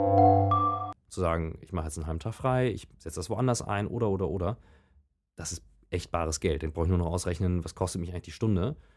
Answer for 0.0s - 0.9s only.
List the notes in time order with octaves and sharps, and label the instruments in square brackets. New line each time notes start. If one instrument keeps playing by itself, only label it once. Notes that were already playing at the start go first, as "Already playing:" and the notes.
Already playing: [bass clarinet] G2 [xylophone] C5
[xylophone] F#5
D6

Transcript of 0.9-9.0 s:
zu sagen, ich mache jetzt einen halben Tag frei, ich setze das woanders ein oder oder oder, das ist echt bares Geld. Den brauche ich nur noch ausrechnen, was kostet mich eigentlich die Stunde